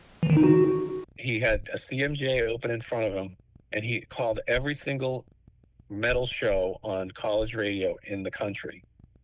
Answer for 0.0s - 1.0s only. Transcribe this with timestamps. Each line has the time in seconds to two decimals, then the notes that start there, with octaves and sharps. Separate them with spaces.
0.23 E3
0.30 D#3
0.37 D#4
0.44 F#4